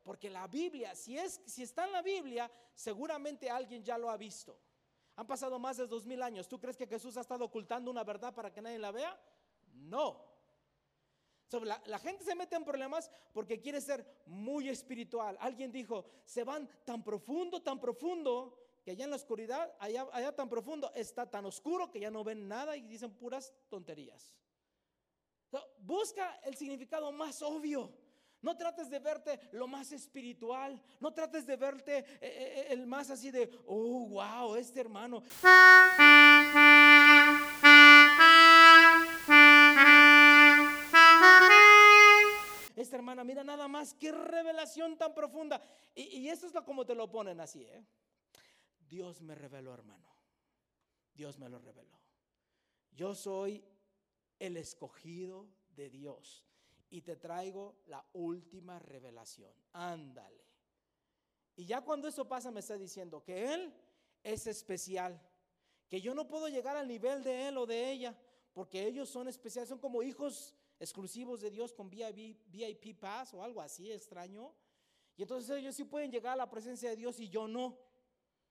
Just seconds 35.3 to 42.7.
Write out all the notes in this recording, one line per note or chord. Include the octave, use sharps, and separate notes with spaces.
F#4
D4
D4
D4
E4
D4
C#4
D4
E4
F#4
F#4
G#4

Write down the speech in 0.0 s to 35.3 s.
Porque la Biblia, si, es, si está en la Biblia, seguramente alguien ya lo ha visto. Han pasado más de dos mil años. ¿Tú crees que Jesús ha estado ocultando una verdad para que nadie la vea? No la, gente se mete en problemas porque quiere ser muy espiritual. Alguien dijo, se van tan profundo, tan profundo, que allá en la oscuridad, allá, allá tan profundo, está tan oscuro que ya no ven nada y dicen puras tonterías. busca el significado más obvio. No trates de verte lo más espiritual. No trates de verte eh, eh, eh, el más así de, oh, wow, este hermano,